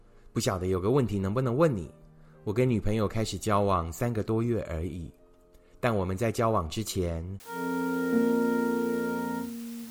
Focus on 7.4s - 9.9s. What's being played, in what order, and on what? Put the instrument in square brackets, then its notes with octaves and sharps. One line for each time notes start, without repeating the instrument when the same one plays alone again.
[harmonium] F2 A#4
[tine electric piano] A#3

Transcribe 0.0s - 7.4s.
不晓得有个问题能不能问你？我跟女朋友开始交往三个多月而已，但我们在交往之前，